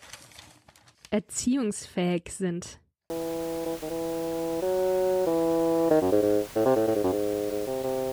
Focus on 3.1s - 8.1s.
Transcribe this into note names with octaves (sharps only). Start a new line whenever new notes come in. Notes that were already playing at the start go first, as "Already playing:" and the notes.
Already playing: E3
E3
D#3
E3
F#3
E3
D#3
F#2
G#2
G#2
A2
C3
A2
A2
G#2
F#2
G#2
G#2
C3
C3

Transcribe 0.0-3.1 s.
erziehungsfähig sind.